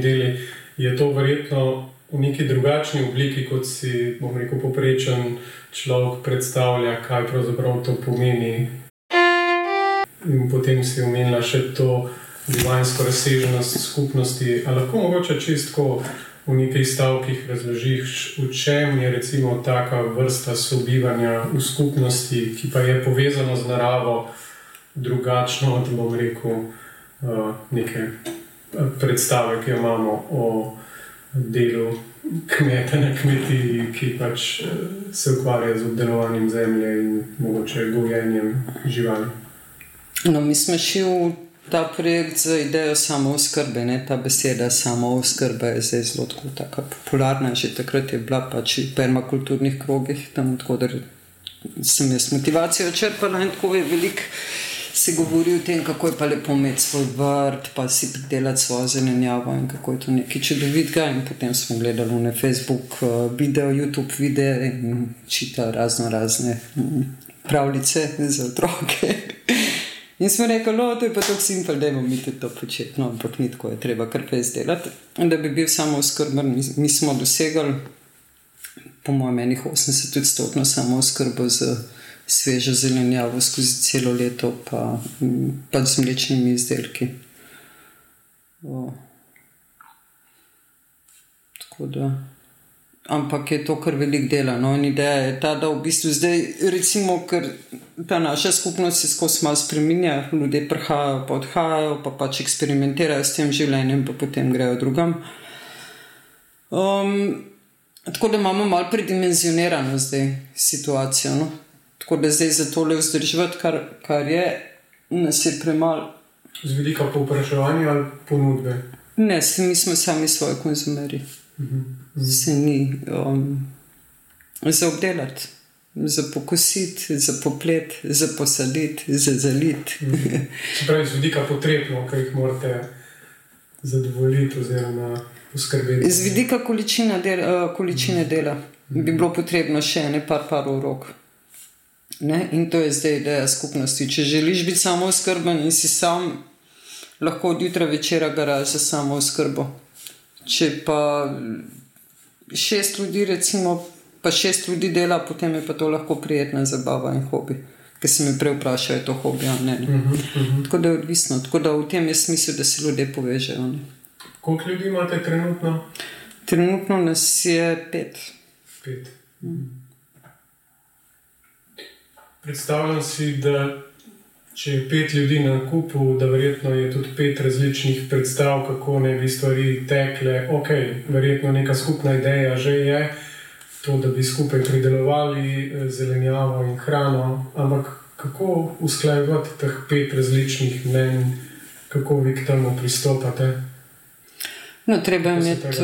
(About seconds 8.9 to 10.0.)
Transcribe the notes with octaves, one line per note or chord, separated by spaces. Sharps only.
F4
G4